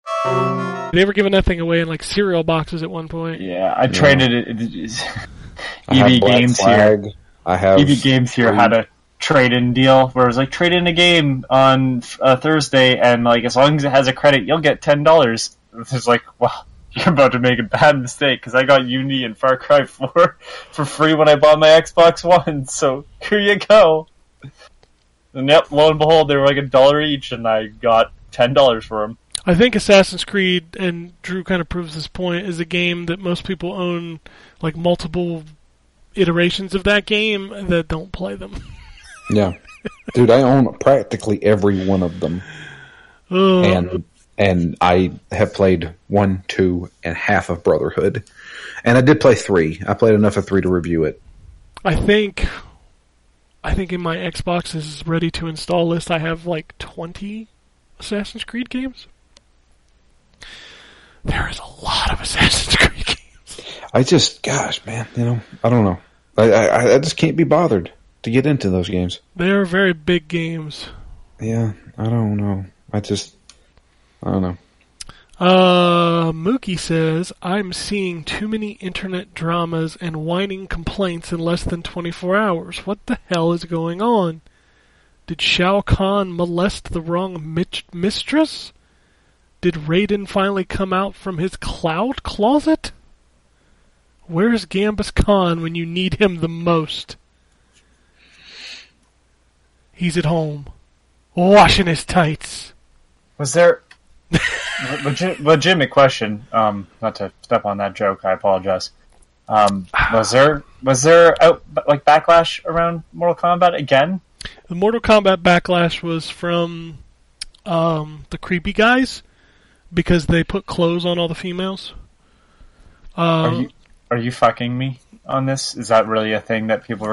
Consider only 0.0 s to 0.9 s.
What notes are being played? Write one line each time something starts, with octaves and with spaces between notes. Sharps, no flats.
C#5 D5 E5
C3 F#3
F4
E5 A#5